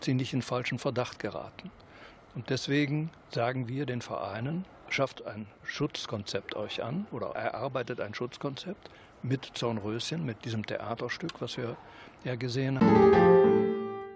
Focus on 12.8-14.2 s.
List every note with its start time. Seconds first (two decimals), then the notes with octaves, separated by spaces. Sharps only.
12.81 A2 A4
12.88 G#4
12.95 G4
13.02 G#4
13.13 F3 G4
13.44 A2